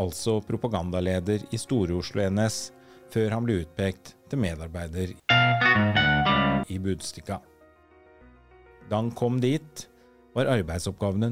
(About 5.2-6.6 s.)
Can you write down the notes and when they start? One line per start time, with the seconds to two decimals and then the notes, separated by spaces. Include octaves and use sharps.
5.30 B2 F5
5.61 B3 F#4
5.75 G#2
5.95 D2 F#5
6.26 C#2 G3